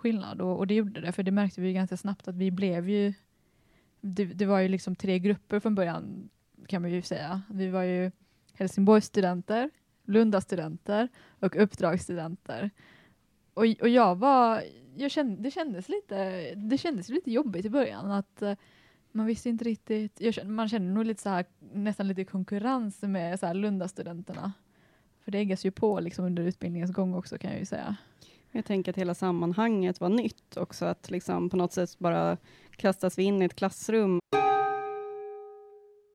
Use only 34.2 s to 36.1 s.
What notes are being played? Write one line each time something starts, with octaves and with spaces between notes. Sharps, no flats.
G#4 G5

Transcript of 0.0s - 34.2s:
skillnad och, och det gjorde det, för det märkte vi ganska snabbt att vi blev ju det, det var ju liksom tre grupper från början kan man ju säga. Vi var ju Helsingborgs studenter, Lunda studenter och uppdragsstudenter. Och, och jag var, jag kände, det, kändes lite, det kändes lite jobbigt i början att eh, man visste inte riktigt, jag kände, man kände nog lite så här, nästan lite konkurrens med så här Lunda-studenterna. För det äggas ju på liksom under utbildningens gång också kan jag ju säga. Jag tänker att hela sammanhanget var nytt också, att liksom på något sätt bara kastas vi in i ett klassrum